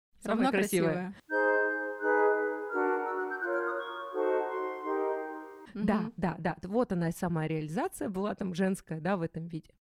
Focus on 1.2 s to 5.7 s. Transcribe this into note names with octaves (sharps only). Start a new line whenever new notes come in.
D#4 G#4 C5 G6
D#4 G#4 B4 F#6
D4 F#4 A#4 F6
E6
F#6
G6
F4 A#4 C#5 F#6
F6
D#6
C#6
D#4 F#4 A4 C5
C6
D#4 G4 A#4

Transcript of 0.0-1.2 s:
самая Равно красивая.